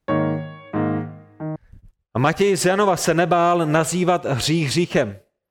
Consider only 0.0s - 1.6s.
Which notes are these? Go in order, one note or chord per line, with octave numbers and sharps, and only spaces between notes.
G#2 D#3 A#3 C#5
G#2 D#3 A#3
D#3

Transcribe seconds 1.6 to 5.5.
A Matěj z Janova se nebál nazývat hřích hříchem.